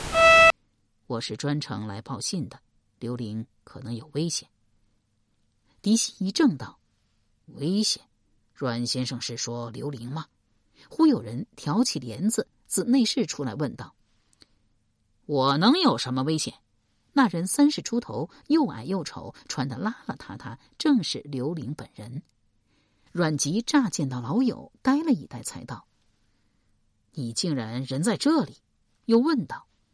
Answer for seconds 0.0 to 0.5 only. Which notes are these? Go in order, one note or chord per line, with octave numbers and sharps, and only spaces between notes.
E5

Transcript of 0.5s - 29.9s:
：“我是专程来报信的，刘伶可能有危险。”狄希一怔道：“危险？阮先生是说刘伶吗？”忽有人挑起帘子，自内室出来问道：“我能有什么危险？”那人三十出头，又矮又丑，穿得邋邋遢遢，正是刘玲本人。阮籍乍见到老友，呆了一呆，才道：“你竟然人在这里？”又问道